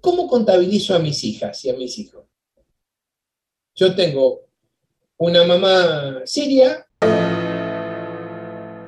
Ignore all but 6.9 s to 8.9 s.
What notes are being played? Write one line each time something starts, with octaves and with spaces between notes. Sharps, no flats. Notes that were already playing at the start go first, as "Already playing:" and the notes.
A1 F3 A3 A4 D#5